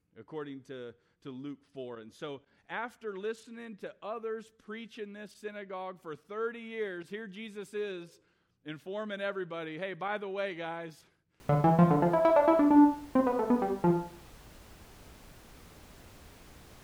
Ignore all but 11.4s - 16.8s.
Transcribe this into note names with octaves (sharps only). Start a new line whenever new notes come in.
D3
E3
F3
D3
F3
E4
E4
D4
E4
D4
D4
C4
B3
A3
B3
G3
F3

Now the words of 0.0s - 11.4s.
according to, to Luke 4. And so, after listening to others preach in this synagogue for 30 years, here Jesus is informing everybody hey, by the way, guys,